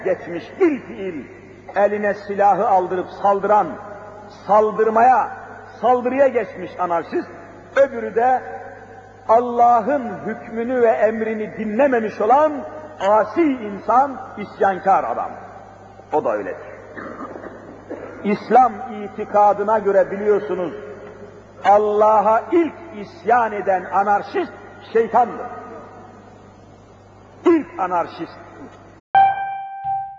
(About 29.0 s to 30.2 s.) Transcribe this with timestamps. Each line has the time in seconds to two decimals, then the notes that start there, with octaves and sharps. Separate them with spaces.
29.15 G5